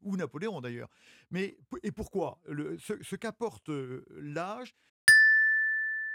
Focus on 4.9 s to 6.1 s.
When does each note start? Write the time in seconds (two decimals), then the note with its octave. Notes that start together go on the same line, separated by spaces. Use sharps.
5.08 A6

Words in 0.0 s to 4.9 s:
ou Napoléon d'ailleurs. Mais et pourquoi? Le- Ce, ce qu'apporte euh, l'âge,